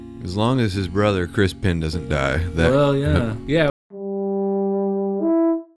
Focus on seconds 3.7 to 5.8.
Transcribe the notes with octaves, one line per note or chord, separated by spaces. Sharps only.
G3
E4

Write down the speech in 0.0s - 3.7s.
As long as his brother Chris Penn doesn't die. That, well, yeah, yeah.